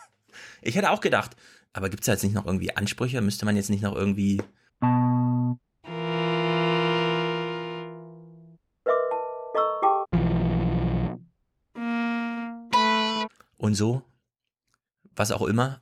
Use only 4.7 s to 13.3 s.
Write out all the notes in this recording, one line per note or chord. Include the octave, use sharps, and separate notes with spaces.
B2 A5
E3 F4 A#4
A#4 B4 D#5 E5 C6 D6
A5
A4 D#5 A#5 C#6 E6
G4 G#4 G5 A5 D6
B1 E3 F3
A#3
A3 B4 B5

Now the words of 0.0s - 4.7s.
Ich hätte auch gedacht, aber gibt's da jetzt nicht noch irgendwie Ansprüche? Müsste man jetzt nicht noch irgendwie